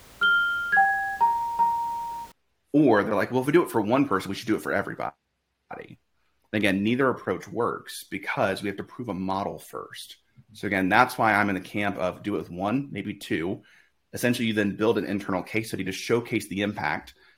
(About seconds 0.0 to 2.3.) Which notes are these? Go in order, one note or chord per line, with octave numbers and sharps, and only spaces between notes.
F6 G7
G5 G#6
A#5
A#5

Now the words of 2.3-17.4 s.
Or they're like, well, if we do it for one person, we should do it for everybody. And Again, neither approach works because we have to prove a model first. So again, that's why I'm in the camp of do it with one, maybe two. Essentially, you then build an internal case study to showcase the impact